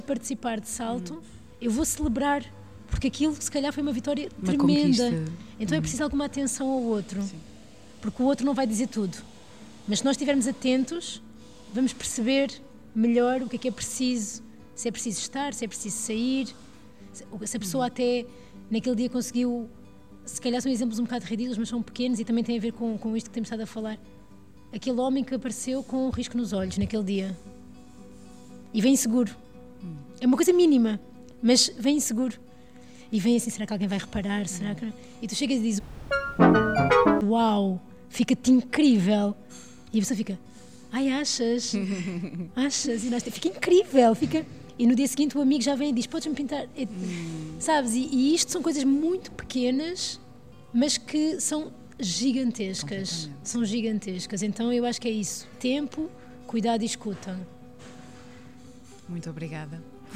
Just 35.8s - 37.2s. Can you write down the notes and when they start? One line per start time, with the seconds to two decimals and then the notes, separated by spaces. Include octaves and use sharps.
36.11 C#5 F6
36.39 F3 A3 C4 D#4 F#4 G4
36.54 B1 A3 D#5 F#6
36.75 F2 C#3 F5 D7
36.90 G#4 A#4 B4 C#6 D#6
37.05 G#3 D4 E4